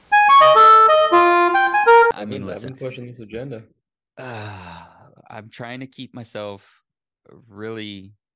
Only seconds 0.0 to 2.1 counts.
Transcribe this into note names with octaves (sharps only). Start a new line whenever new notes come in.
G#5
C#6
D#5
A4
D#5
F4
G5
G#5
A#4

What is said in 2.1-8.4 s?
I I've mean, been, I've listen, been pushing this agenda. uh, I'm trying to keep myself really